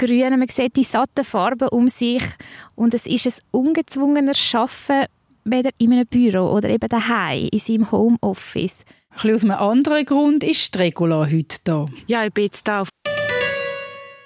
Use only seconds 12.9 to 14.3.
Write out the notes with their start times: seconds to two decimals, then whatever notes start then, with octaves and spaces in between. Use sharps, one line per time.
13.06 D5
13.17 D5
13.29 B4
13.41 C#5